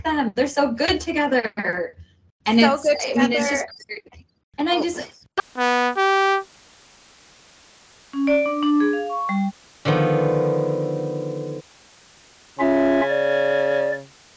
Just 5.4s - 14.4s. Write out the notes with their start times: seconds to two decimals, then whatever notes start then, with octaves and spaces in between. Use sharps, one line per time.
5.58 B3
5.97 G4
8.13 C#4
8.27 D5
8.46 D4
8.63 D4
8.80 G#4
8.93 F5
9.10 C#6
9.29 G3
9.85 D3 D#3 F3 B3
12.60 C#3 C#4 F4 E5
13.09 D5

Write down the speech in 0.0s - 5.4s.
them. They're so good together. And so it's, good together. I mean, it's just, and I just, oh.